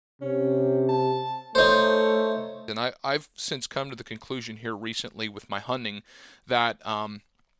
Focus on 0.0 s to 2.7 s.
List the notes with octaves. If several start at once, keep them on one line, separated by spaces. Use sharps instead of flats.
C3 C#4
A5
A3 D#4 C5 C#5